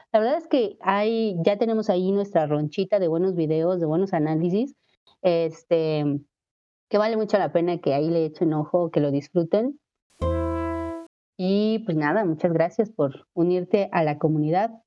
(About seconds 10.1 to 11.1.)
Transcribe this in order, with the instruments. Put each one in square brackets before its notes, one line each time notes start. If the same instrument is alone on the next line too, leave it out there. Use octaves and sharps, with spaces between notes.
[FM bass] E2 [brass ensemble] E4 [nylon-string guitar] C5